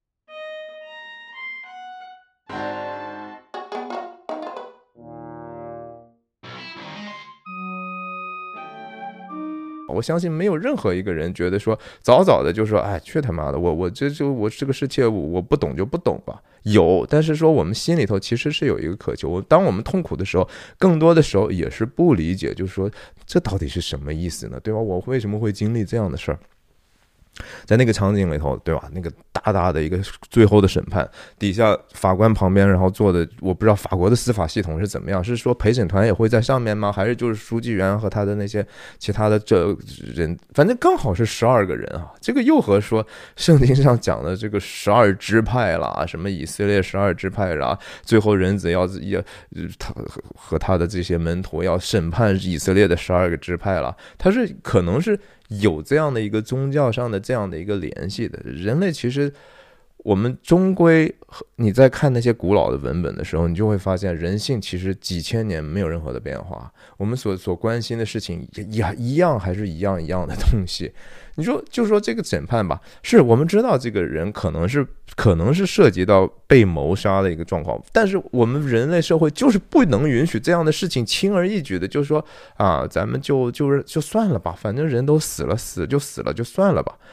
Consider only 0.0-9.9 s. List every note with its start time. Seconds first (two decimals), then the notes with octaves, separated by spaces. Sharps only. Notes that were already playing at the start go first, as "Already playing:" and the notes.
0.29 D#5
0.83 A#5
1.34 C6
1.66 F#5
2.49 G#2 D3 C4 D4 F#4 A#4 A5
3.54 F#4 G#4
3.72 B3 G#4
3.90 F4 F#4 F5
4.29 D#4 F5
4.42 F4 C5
4.57 B4
4.98 D#2 A#2
6.44 B1
6.57 E4
6.76 C2 D#3
6.95 G#3 D#5
7.08 D2 C6
7.46 F#3 D#6
8.53 A3 G5
9.29 D#4 D6